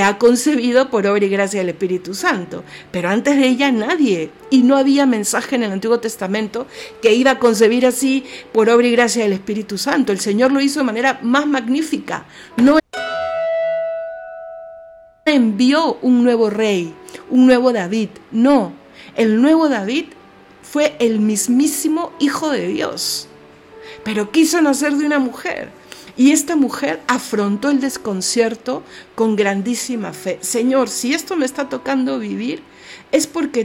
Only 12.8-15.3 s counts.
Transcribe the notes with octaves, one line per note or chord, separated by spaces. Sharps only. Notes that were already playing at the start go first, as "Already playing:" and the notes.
E5 F#5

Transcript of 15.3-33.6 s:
envió un nuevo rey, un nuevo David, no, el nuevo David fue el mismísimo Hijo de Dios, pero quiso nacer de una mujer. Y esta mujer afrontó el desconcierto con grandísima fe. Señor, si esto me está tocando vivir, es porque